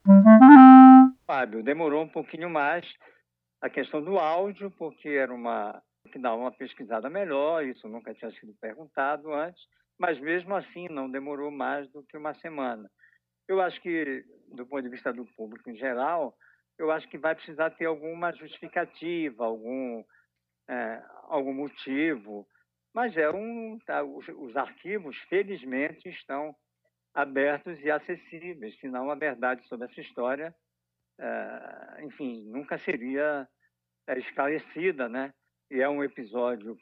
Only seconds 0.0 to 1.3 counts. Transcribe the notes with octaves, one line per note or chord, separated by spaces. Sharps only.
G3
A3
C4
D4
C4